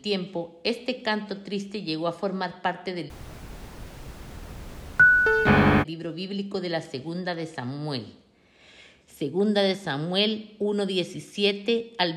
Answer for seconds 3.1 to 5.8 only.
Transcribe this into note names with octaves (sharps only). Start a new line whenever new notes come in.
F#6
A4
G1 D2 G#3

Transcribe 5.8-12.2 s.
libro bíblico de la Segunda de Samuel. Segunda de Samuel 1.17 al